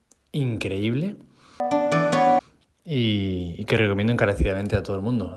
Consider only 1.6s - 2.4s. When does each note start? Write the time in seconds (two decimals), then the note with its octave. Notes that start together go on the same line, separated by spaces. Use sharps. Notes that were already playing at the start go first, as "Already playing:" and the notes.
Already playing: B3 D5
1.71 D4
1.91 E3 D5
2.12 B3 C#5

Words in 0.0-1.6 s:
increíble